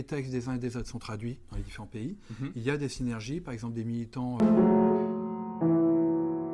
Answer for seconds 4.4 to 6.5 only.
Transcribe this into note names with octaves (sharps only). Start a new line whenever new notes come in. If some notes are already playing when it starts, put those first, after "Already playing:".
Already playing: F3 G#3 A3
F#3
E3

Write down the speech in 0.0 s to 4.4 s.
textes des uns et des autres sont traduits dans les différents pays. Mhm. Il y a des synergies, par exemple des militants